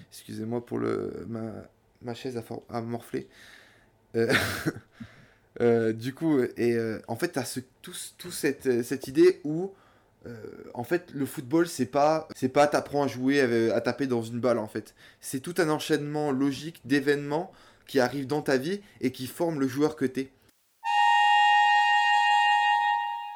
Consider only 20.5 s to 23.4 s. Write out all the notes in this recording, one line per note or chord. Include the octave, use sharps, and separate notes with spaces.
G#5 A#5